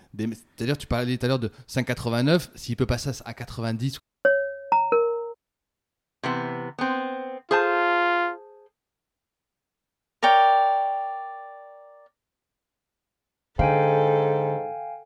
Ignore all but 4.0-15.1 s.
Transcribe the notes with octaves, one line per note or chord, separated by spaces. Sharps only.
C#5
A#5
A#4
C3 E3 B3
B3 C4
F4 G#4 C5 A5
A#4 C#5 D5 G5
G#2 D3 A4 F5 G5 G#5